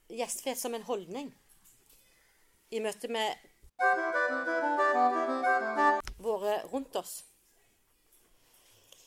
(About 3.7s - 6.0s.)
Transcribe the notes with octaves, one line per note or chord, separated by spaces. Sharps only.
G4 C5 F#5
E4
B4 D5
C4
E4 B4
D4
G4 D5
B3
E4 G4
C4
G4 C5 F#5
A3
D4 G4 D5